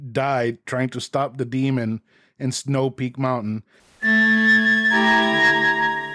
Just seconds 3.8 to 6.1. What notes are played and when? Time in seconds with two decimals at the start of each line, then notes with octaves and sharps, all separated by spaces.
4.03 A3 G#6 A6
4.91 A3 E4 G4 A#5
5.28 D3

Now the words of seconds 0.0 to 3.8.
died trying to stop the demon in Snow Peak Mountain